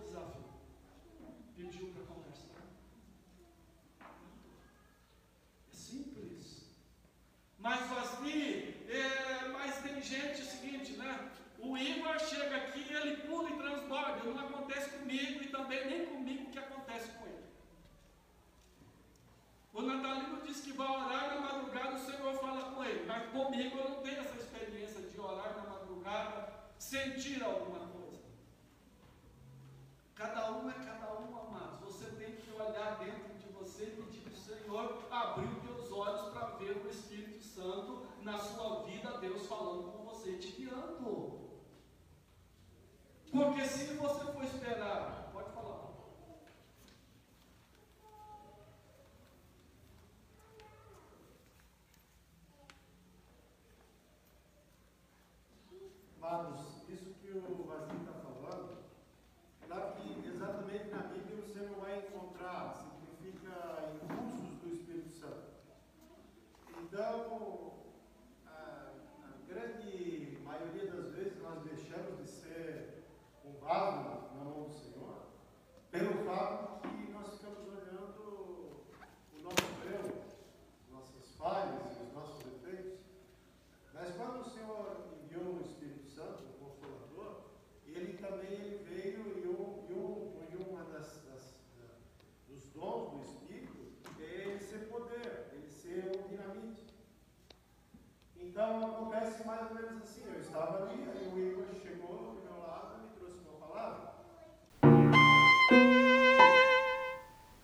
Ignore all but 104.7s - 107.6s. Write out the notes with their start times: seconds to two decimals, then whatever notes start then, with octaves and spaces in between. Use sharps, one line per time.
104.83 D2 A#2
105.13 C6
105.71 B3 C5
106.39 A5 B5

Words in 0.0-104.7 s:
o desafio, pediu para conversar. É simples. Mas Vasni, é, mas tem gente, é o seguinte, né? O Igor chega aqui, ele pula e transborda. Não acontece comigo e também nem comigo que acontece com ele. O Natalino disse que vai orar na madrugada, o Senhor fala com ele. Mas comigo eu não tenho essa experiência de orar na madrugada, sentir alguma coisa. Cada um é cada um, amados. Você tem que olhar dentro de você e pedir para o Senhor abrir os teus olhos para ver o Espírito Santo na sua vida, Deus falando com você, te guiando. Porque se você for esperar, pode falar. Amados,